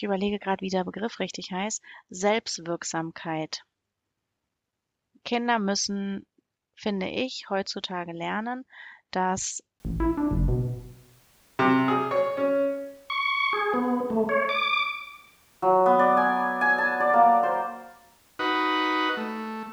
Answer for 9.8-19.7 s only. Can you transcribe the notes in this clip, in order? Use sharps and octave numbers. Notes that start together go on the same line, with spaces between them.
A1
E4
D4
F#1
B2
C3
G#4
C#5
C#4
C#6
G#4
B3
A3
C#5
D6
F#3
B3
D5
G#5
G#5
A5
D5
A#3
C5
D#4 F#4 B4
A3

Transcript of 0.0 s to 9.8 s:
überlege gerade, wie der Begriff richtig heißt. Selbstwirksamkeit. Kinder müssen, finde ich, heutzutage lernen, dass